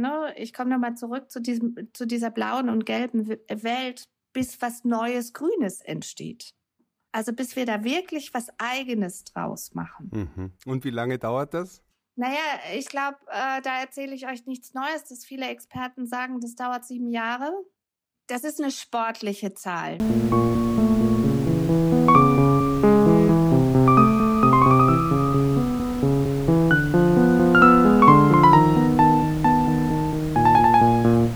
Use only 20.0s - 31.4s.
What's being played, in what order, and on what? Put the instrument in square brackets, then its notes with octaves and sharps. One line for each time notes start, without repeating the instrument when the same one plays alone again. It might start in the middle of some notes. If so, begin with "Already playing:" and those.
Already playing: [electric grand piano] A3
A#2
A#2 C#6
A#2
A3
A#2
C#3
E3
E3
B3
C#6
C#3 D6
C#3
C#3
G#3
E3
E3
C3
C3
D6
A3 D#6
A3
C3 D#6
C6
C#6
C3
D6
D#6
E3 E6
C#3
C#3
B3
B3
C#3
C#3
E3
D3 F#6
F3
B3
F3
F6
B3 E6
G#3
C#6
D3 C6
F3 C6
B5
D#3 A#5
B3
D#3 A5
D#3
B3 A5
D#3
D#3
D#3
A#2 G#5
A5
A#2 G#5
A5
G#5
A#2
A#2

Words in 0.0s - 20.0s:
Ne? Ich komme nochmal zurück zu diesem, zu dieser blauen und gelben Welt, bis was Neues, Grünes entsteht. Also bis wir da wirklich was Eigenes draus machen. Mhm. Und wie lange dauert das? Naja, ich glaube, äh, da erzähle ich euch nichts Neues, dass viele Experten sagen, das dauert sieben Jahre das ist eine sportliche Zahl.